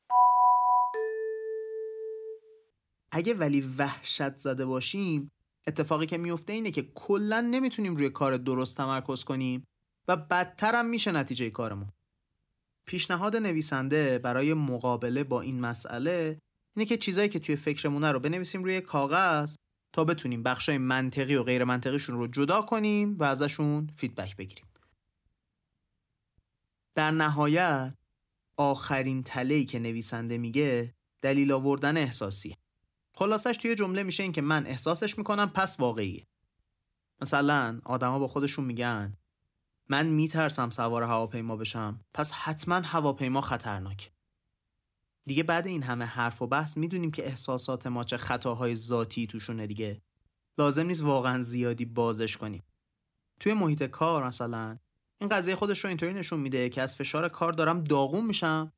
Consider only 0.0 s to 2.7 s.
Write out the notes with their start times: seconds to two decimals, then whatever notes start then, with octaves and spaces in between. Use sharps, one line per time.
0.10 F#5 B5
0.94 A4